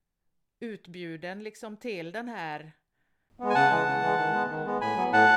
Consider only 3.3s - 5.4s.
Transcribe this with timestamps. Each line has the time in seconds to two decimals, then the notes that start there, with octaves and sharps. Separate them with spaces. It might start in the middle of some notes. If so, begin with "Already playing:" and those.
3.40 G#3 B3
3.50 G#5
3.55 C#3 F#5 A5
3.70 E3 G#3
3.86 C#3
4.02 E3 G#3
4.19 D#3
4.33 G#3 B3
4.50 D#3
4.66 G#3 B3
4.81 A2 G#5 B5
4.97 F#3 B3
5.12 A2 F#5 A5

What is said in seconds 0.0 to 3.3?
utbjuden liksom till den här